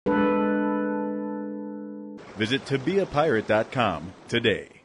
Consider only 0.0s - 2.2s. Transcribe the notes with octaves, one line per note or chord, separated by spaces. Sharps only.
G#3 D4 A4 B4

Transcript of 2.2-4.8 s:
Visit tobeapirate.com today.